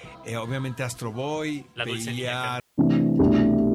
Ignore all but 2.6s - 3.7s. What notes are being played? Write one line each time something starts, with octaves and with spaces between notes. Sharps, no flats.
C3 E3 A3 D4
C2 B2 A3 D4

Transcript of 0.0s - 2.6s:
eh, obviamente Astro Boy, La veía.